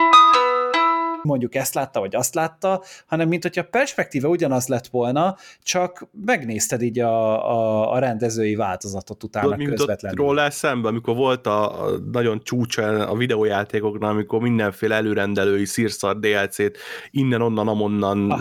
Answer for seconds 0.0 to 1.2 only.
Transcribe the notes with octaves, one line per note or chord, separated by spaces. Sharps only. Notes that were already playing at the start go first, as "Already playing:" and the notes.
Already playing: E4
D#6
B3 E6
E4 E6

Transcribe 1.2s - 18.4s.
mondjuk ezt látta, vagy azt látta, hanem mint hogyha a perspektíva ugyanaz lett volna, csak megnézted így a, a, a rendezői változatot utána közvetlenül. Róla szemben, amikor volt volt a, a nagyon csúcsa a videójátékoknál, amikor mindenféle előrendelői szírszar DLC-t innen-onnan, amonnan Aha.